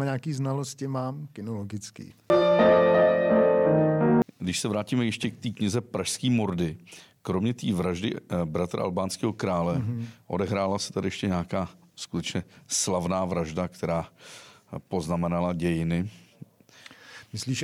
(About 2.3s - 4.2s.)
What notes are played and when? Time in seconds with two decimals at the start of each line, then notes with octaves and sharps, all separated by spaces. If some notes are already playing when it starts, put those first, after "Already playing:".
Already playing: F3 D5
2.59 A3 C4 D#5
2.94 F3 D#5
3.30 A3 C4
3.65 D#3
4.00 F#3 A#3